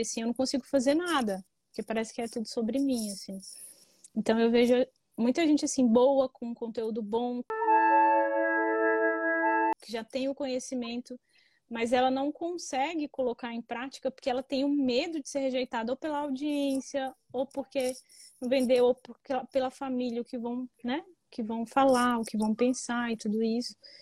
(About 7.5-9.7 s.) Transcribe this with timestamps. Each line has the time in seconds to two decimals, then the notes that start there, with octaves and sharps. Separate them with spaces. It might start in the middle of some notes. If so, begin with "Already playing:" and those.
Already playing: A4
7.59 A#5
7.65 E4 A5
7.88 C#5
8.10 E4
8.32 E4
8.54 A4
8.76 E4
8.98 E4
9.19 E4
9.41 A4 A5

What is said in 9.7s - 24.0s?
que já tem o conhecimento, mas ela não consegue colocar em prática porque ela tem o medo de ser rejeitada ou pela audiência, ou porque não vendeu, ou porque, pela família, o que vão, né? Que vão falar, o que vão pensar e tudo isso.